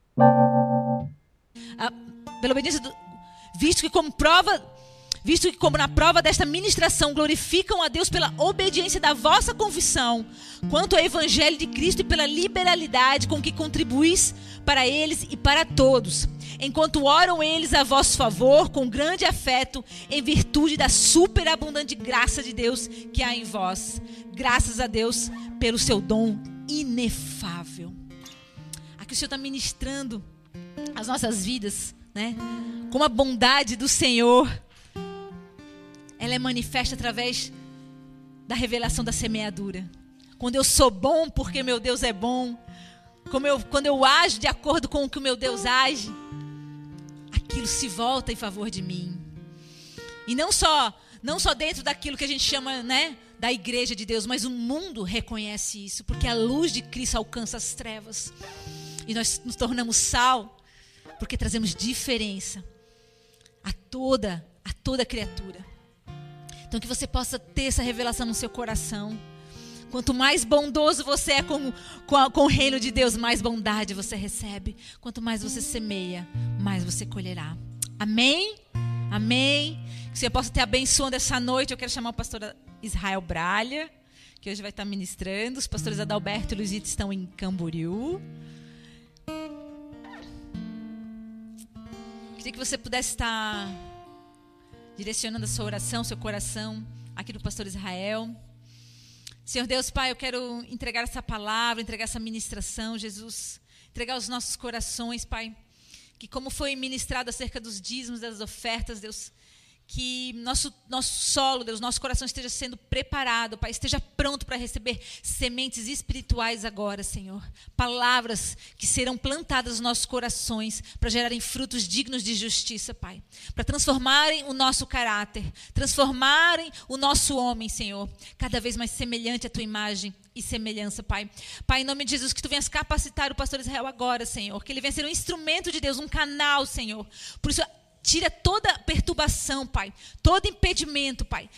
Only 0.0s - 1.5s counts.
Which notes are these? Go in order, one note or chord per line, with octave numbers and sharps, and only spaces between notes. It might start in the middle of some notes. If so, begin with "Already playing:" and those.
C3 A#3 C5 D5 G5 A5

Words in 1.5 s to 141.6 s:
a, pela obediência do, visto que como prova visto que, como na prova desta ministração, glorificam a Deus pela obediência da vossa confissão, quanto ao Evangelho de Cristo e pela liberalidade com que contribuís para eles e para todos, enquanto oram eles a vosso favor com grande afeto, em virtude da superabundante graça de Deus que há em vós. Graças a Deus pelo seu dom inefável. Aqui o Senhor está ministrando as nossas vidas, né? Com a bondade do Senhor ela é manifesta através da revelação da semeadura. Quando eu sou bom porque meu Deus é bom, como eu, quando eu ajo de acordo com o que o meu Deus age, aquilo se volta em favor de mim. E não só, não só dentro daquilo que a gente chama, né, da igreja de Deus, mas o mundo reconhece isso, porque a luz de Cristo alcança as trevas. E nós nos tornamos sal, porque trazemos diferença a toda, a toda criatura. Então que você possa ter essa revelação no seu coração. Quanto mais bondoso você é com, com, com, o reino de Deus, mais bondade você recebe. Quanto mais você semeia, mais você colherá. Amém? Amém? Que você possa ter abençoando essa noite. Eu quero chamar o pastor Israel Bralha, que hoje vai estar ministrando. Os pastores Adalberto e Luizito estão em Camboriú. Queria que você pudesse estar direcionando a sua oração, seu coração, aqui do pastor Israel. Senhor Deus, Pai, eu quero entregar essa palavra, entregar essa ministração, Jesus, entregar os nossos corações, Pai, que como foi ministrado acerca dos dízimos, das ofertas, Deus, que nosso, nosso solo, Deus, nosso coração esteja sendo preparado, Pai, esteja pronto para receber sementes espirituais agora, Senhor. Palavras que serão plantadas nos nossos corações para gerarem frutos dignos de justiça, Pai. Para transformarem o nosso caráter, transformarem o nosso homem, Senhor, cada vez mais semelhante à tua imagem e semelhança, Pai. Pai, em nome de Jesus, que tu venhas capacitar o pastor Israel agora, Senhor. Que ele venha ser um instrumento de Deus, um canal, Senhor. Por isso, tira toda perturbação, Pai. Todo impedimento, Pai.